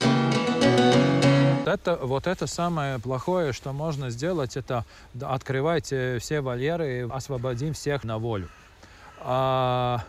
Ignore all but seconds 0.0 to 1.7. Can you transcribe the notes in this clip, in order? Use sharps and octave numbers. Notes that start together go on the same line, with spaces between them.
D#2 C#3 E3 A3
G#2 E3 A3
B3
E2 B2 C#4
B3
F#2 C#3 E3
E2 C#3 E3 C#4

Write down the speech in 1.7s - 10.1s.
это, вот это самое плохое, что можно сделать, это открывайте все вольеры и освободим всех на волю. А,